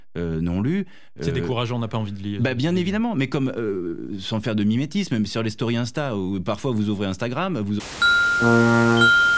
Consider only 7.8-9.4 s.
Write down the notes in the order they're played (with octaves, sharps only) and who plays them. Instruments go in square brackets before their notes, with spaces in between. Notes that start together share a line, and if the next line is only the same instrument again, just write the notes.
[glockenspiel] F6
[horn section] A#2
[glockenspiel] F6 G7